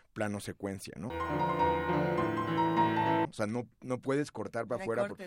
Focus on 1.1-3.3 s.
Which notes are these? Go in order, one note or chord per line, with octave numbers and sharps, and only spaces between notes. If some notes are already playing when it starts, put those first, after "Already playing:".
Already playing: E2 A#5
C6
D3 F3
A#5
C6
E2 A#5
D3 F3
A2 C6
C6
E3
A#5
A2 A#5
A5
E3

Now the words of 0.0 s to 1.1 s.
plano secuencia, ¿no?